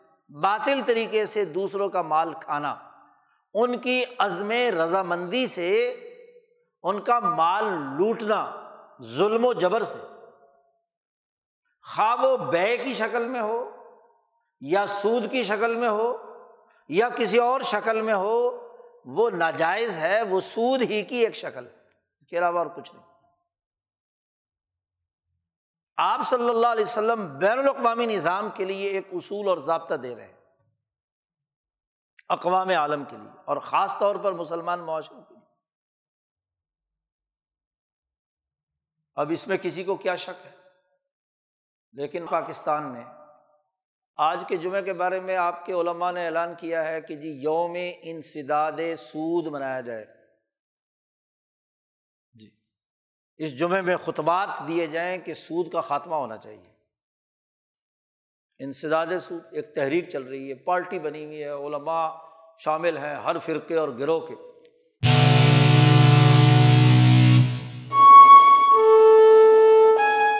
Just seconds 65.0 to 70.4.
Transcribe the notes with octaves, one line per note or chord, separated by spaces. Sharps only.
B1 D3
C#6
A4
G#5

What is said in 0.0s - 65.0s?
باطل طریقے سے دوسروں کا مال کھانا، ان کی عزم رضامندی سے، ان کا مال لوٹنا ظلم و جبر سے، خواب و بے کی شکل میں ہو یا سود کی شکل میں ہو یا کسی اور شکل میں ہو وہ ناجائز ہے، وہ سود ہی کی ایک شکل ہے کے علاوہ اور کچھ نہیں۔ آپ صلی اللہ علیہ وسلم بین الاقوامی نظام کے لیے ایک اصول اور ضابطہ دے رہے ہیں، اقوام عالم کے لیے، اور خاص طور پر مسلمان معاشروں کے لیے۔ اب اس میں کسی کو کیا شک ہے؟ لیکن پاکستان میں آج کے جمعے کے بارے میں آپ کے علماء نے اعلان کیا ہے کہ جی یوم انسداد سود منایا جائے۔ جی۔ اس جمعے میں خطبات دیے جائیں کہ سود کا خاتمہ ہونا چاہیے۔ انسداد سود ایک تحریک چل رہی ہے، پارٹی بنی ہوئی ہے، علماء شامل ہیں ہر فرقے اور گروہ کے۔